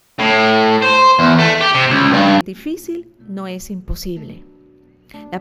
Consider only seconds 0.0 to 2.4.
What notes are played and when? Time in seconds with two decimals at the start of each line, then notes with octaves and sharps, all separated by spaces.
0.19 A2
0.82 C5
1.19 E2
1.39 A3
1.61 G4
1.75 C3
1.90 C#2
2.13 G2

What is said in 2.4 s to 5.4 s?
difícil, no es imposible. La